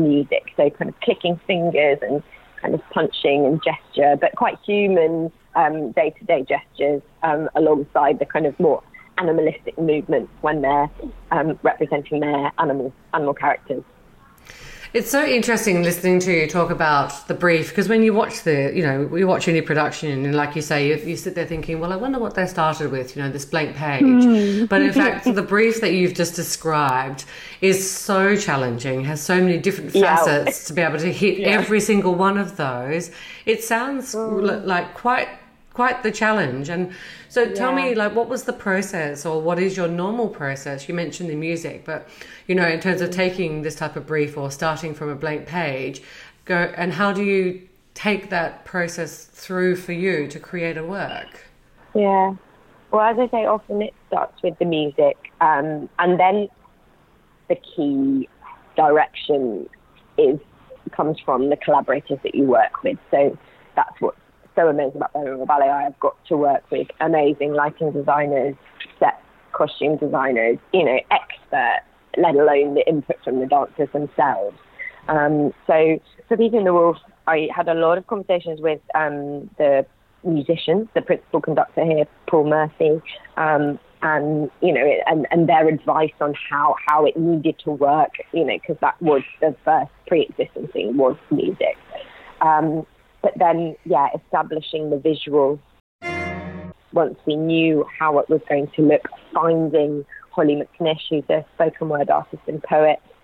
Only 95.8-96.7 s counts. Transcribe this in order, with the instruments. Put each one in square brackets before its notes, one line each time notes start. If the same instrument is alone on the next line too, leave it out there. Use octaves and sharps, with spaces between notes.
[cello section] F2 D#3 F#3 F4 F5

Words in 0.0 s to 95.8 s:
music. So kind of clicking fingers and kind of punching and gesture, but quite human day to day gestures um, alongside the kind of more animalistic movements when they're um, representing their animal animal characters. It's so interesting listening to you talk about the brief because when you watch the, you know, we watch any production and like you say, you, you sit there thinking, well, I wonder what they started with, you know, this blank page. Hmm. But in fact, the brief that you've just described is so challenging, has so many different Yeah. facets to be able to hit every single one of those. It sounds hmm. l- like quite quite the challenge. And so tell me like what was the process or what is your normal process? You mentioned the music but you know in terms of taking this type of brief or starting from a blank page go and how do you take that process through for you to create a work? Yeah. Well, as I say, often it starts with the music, um, and then the key direction is comes from the collaborators that you work with. So that's what's so amazing about Birmingham Ballet. I have got to work with amazing lighting designers, set costume designers, you know, experts, let alone the input from the dancers themselves. Um, so for Peter in the Wolf, I had a lot of conversations with um, the musicians, the principal conductor here, Paul Murphy, um, and you know, and, and their advice on how, how it needed to work, you know, because that was the first pre-existing thing was music. Um, but then, yeah, establishing the visual